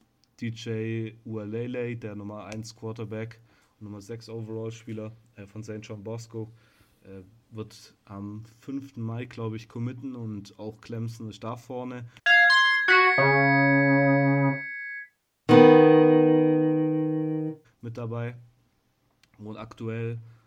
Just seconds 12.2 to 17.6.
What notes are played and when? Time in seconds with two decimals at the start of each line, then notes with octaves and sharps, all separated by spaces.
12.26 F5 G#6
12.50 C6
12.88 F#4 B6 C#7
13.18 C#3
15.49 D#3 B3